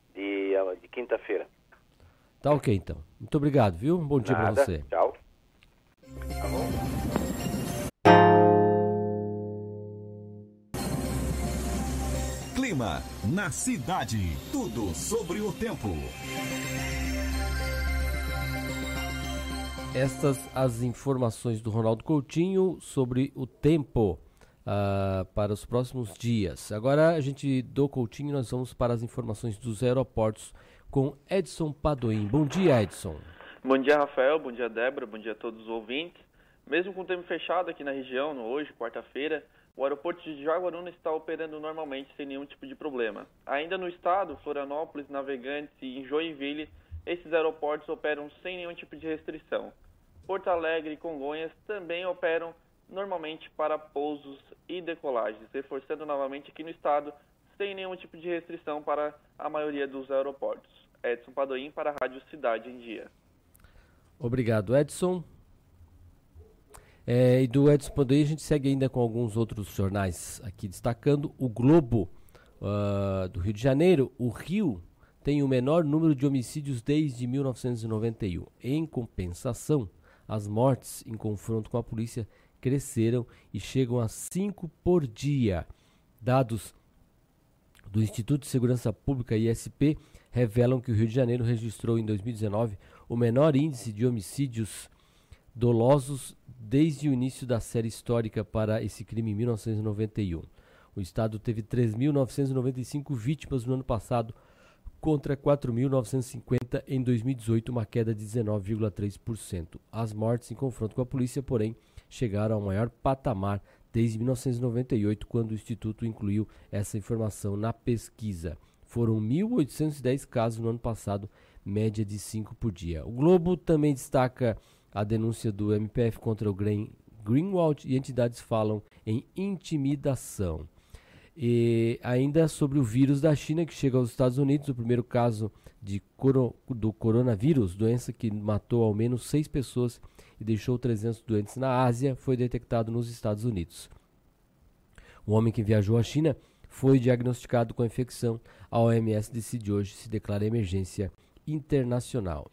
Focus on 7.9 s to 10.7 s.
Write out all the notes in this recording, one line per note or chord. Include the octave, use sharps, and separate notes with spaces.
G#2 F3 D#4